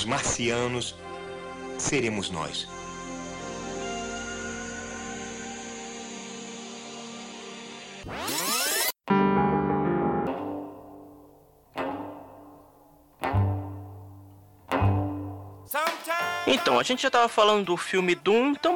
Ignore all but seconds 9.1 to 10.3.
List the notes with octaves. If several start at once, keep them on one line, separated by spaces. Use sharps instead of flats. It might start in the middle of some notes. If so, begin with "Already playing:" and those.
Already playing: D3 G3
E1
D2
D2
D2
F3
E1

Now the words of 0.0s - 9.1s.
marcianos seremos nós.